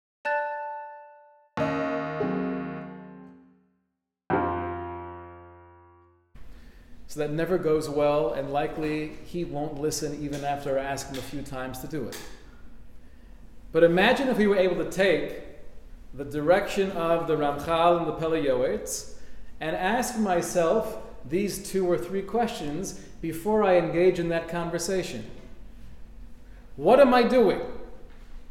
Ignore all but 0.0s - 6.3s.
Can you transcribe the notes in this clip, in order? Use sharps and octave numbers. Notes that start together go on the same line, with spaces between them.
D5 A5 F#6 A6
D#2 C#4 D#5
F#3 C4 G#4
F2 F3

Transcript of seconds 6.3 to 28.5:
So that never goes well, and likely he won't listen even after I ask him a few times to do it. But imagine if we were able to take the direction of the Ramchal and the Pele and ask myself these two or three questions before I engage in that conversation. What am I doing?